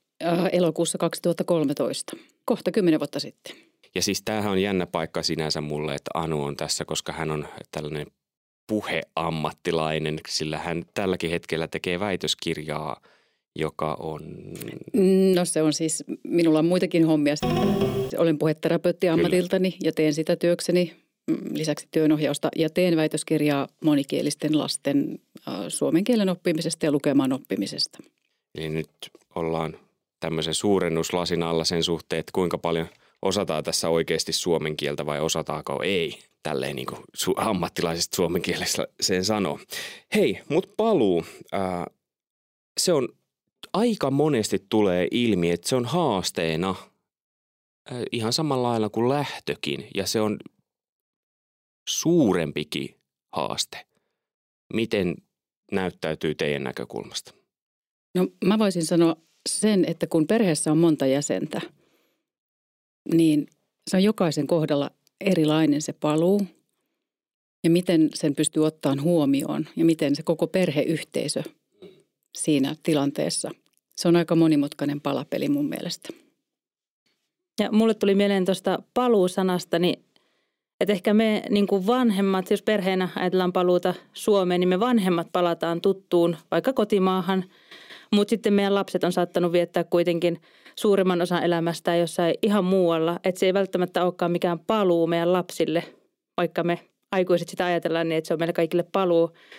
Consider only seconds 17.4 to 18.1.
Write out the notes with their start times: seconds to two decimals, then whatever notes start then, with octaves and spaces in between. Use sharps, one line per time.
17.43 B3 F#4
17.50 F4
17.57 F#4
17.63 G3
17.81 C3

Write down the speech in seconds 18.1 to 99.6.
Olen puheterapeutti ammatiltani ja teen sitä työkseni mm, lisäksi työnohjausta ja teen väitöskirjaa monikielisten lasten suomen kielen oppimisesta ja lukemaan oppimisesta. Eli nyt ollaan tämmöisen suurennuslasin alla sen suhteen, että kuinka paljon osataan tässä oikeasti suomen kieltä vai osataako ei. Tälleen niin kuin su- ammattilaisesta suomen kielessä sen sanoo. Hei, mut paluu. Ää, se on aika monesti tulee ilmi, että se on haasteena ihan samalla lailla kuin lähtökin ja se on suurempikin haaste. Miten näyttäytyy teidän näkökulmasta? No mä voisin sanoa sen, että kun perheessä on monta jäsentä, niin se on jokaisen kohdalla erilainen se paluu ja miten sen pystyy ottamaan huomioon ja miten se koko perheyhteisö siinä tilanteessa. Se on aika monimutkainen palapeli mun mielestä. Ja mulle tuli mieleen tuosta paluusanasta, niin että ehkä me niin kuin vanhemmat, jos perheenä ajatellaan paluuta Suomeen, niin me vanhemmat palataan tuttuun vaikka kotimaahan. Mutta sitten meidän lapset on saattanut viettää kuitenkin suurimman osan elämästä jossain ihan muualla. Että se ei välttämättä olekaan mikään paluu meidän lapsille, vaikka me aikuiset sitä ajatellaan niin, että se on meille kaikille paluu.